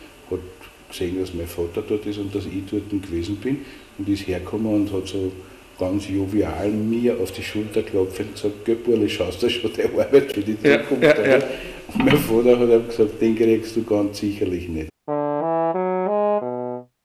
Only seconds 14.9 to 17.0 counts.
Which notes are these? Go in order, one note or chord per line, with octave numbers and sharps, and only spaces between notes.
D3
E3
F#3
G#3
B2